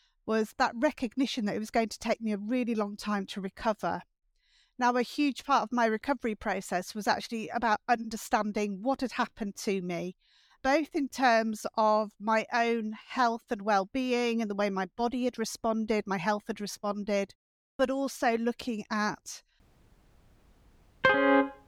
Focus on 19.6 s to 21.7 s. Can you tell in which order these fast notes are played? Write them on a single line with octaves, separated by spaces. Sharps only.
C5 G#4 C#4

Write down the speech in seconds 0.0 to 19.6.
was that recognition that it was going to take me a really long time to recover. Now, a huge part of my recovery process was actually about understanding what had happened to me, both in terms of my own health and well being and the way my body had responded, my health had responded, but also looking at